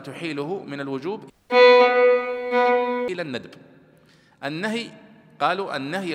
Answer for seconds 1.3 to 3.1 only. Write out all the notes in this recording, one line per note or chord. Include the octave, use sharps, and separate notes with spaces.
B3
B3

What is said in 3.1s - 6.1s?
إلى الندب. النهي قالوا النهي